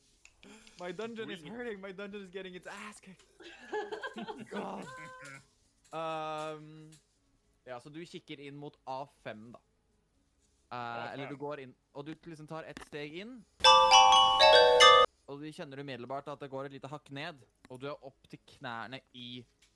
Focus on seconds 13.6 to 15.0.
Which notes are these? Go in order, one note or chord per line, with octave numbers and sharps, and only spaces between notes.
C5 A5 B5 D6
G5 A5 B5 C#6
C#6 F#7
C#5 D#5 F#5 A5
B4 D5 G6
C5 D6 D#6 A6 C7 F#7